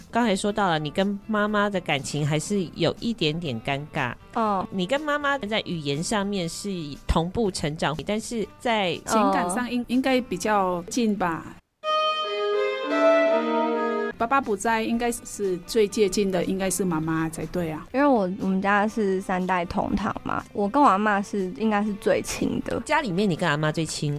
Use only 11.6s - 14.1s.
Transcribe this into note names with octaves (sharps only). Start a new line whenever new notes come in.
D#5
G#4
C5
D4 E5
A#3 D#4
G#4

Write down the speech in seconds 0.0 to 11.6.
刚才说到了，你跟妈妈的感情还是有一点点尴尬。哦，你跟妈妈在语言上面是同步成长，但是在情感上应应该比较近吧？